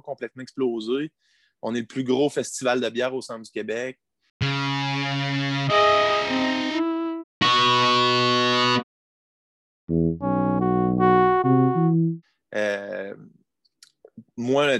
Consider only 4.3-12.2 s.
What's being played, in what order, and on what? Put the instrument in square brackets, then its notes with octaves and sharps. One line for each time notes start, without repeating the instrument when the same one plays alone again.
[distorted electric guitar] C#3
[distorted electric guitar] D#4 E5 [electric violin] G#4 D#5
[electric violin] C4
E4
[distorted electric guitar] B3 F#4
[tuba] E2
[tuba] B1 [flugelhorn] C#4
[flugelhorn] F#4
F#4
[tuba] C3 [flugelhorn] F#4
[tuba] E3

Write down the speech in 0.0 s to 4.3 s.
complètement explosé. On est le plus gros festival de bière au centre du Québec.